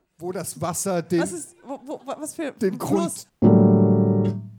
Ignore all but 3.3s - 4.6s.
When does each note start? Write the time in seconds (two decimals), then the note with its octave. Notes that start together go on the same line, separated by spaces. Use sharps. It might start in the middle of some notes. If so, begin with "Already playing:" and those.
3.42 A2 D3 F#3 G3 A3 A#3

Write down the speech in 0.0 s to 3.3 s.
wo das Wasser den. Was ist, wo, wo, was für Den ein Grund Fluss?